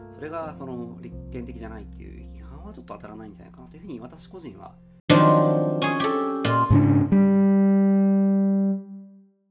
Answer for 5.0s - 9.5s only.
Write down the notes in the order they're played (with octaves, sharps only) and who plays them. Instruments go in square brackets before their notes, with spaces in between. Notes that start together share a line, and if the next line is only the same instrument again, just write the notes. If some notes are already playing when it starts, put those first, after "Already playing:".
[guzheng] D#3 F3 F#3 C4 D4
C#4 G#4
G4 A4
A#2 F4
[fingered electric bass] G#2 C#3 D4
G3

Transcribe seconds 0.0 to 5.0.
それがその立憲的じゃないっていう批判はちょっと当たらないんじゃないかなというふうに私個人は